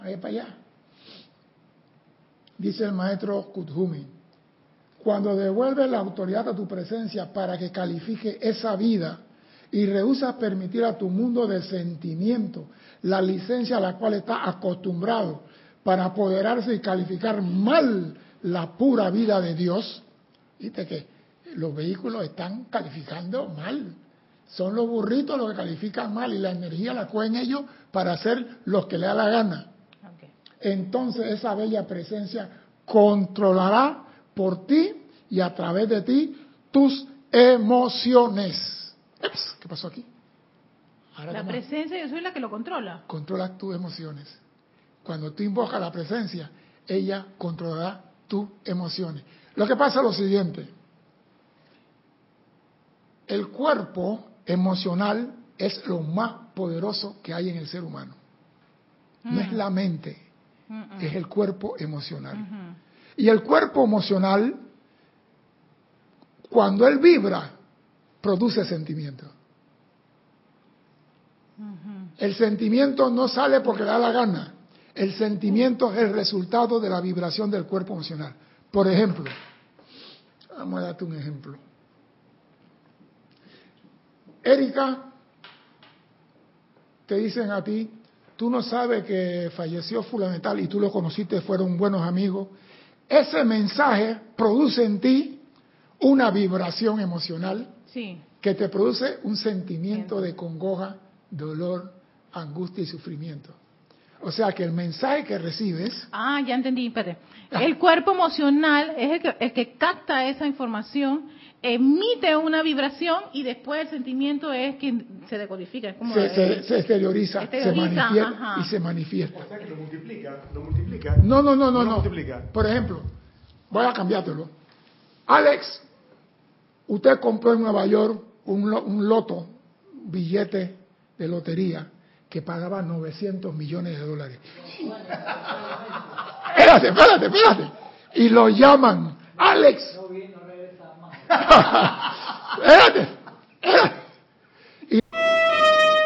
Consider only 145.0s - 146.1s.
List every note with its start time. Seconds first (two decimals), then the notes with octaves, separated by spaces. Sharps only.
145.15 E5
145.52 D#5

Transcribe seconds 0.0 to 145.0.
voy para allá. Dice el maestro Kuthumi, cuando devuelves la autoridad a tu presencia para que califique esa vida y rehusas permitir a tu mundo de sentimiento la licencia a la cual está acostumbrado para apoderarse y calificar mal la pura vida de Dios, viste que los vehículos están calificando mal. Son los burritos los que califican mal y la energía la cogen ellos para hacer lo que le da la gana. Entonces esa bella presencia controlará por ti y a través de ti tus emociones. ¿Qué pasó aquí? la presencia yo soy la que lo controla. Controla tus emociones. Cuando tú invocas la presencia, ella controlará tus emociones. Lo que pasa es lo siguiente. El cuerpo emocional es lo más poderoso que hay en el ser humano. No es mm. la mente, es el cuerpo emocional. Y el cuerpo emocional, cuando él vibra, produce sentimiento. El sentimiento no sale porque le da la gana. El sentimiento es el resultado de la vibración del cuerpo emocional. Por ejemplo, vamos a darte un ejemplo. Erika, te dicen a ti, tú no sabes que falleció fulamental y tú lo conociste, fueron buenos amigos. Ese mensaje produce en ti una vibración emocional que te produce un sentimiento de congoja, dolor, angustia y sufrimiento. O sea que el mensaje que recibes. Ah, ya entendí, espérate. El cuerpo emocional es el que, el que capta esa información emite una vibración y después el sentimiento es que se decodifica. se, se, exterioriza, se manifiesta y se manifiesta. O sea que lo multiplica, lo multiplica. No, no, no, no. no. Por ejemplo, voy a cambiártelo. Alex, usted compró en Nueva York un, un loto, billete de lotería, que pagaba 900 millones de dólares. espérate, espérate, espérate. Y lo llaman, Alex, y